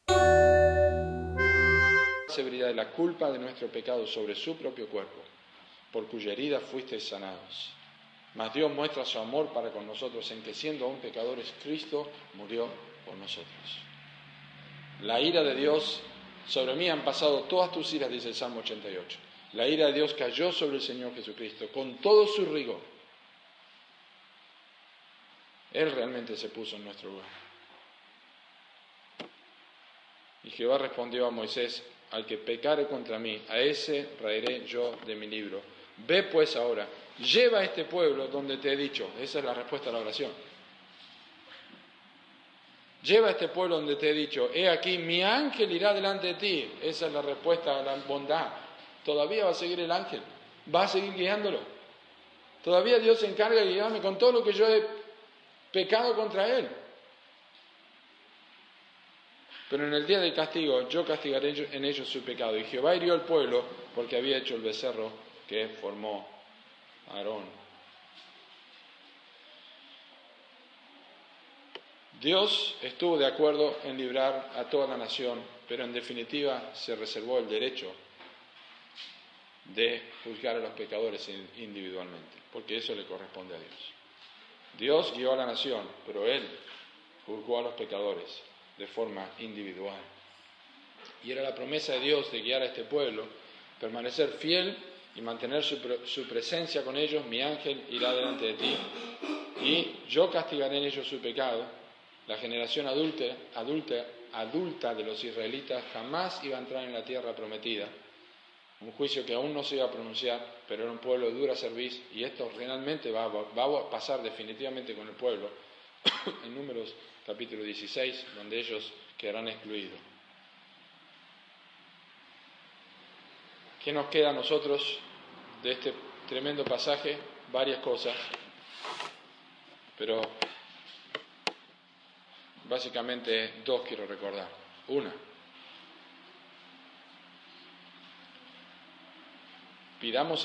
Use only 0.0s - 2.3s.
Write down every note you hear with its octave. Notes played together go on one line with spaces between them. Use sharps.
E2 F#4 D5
G4 C5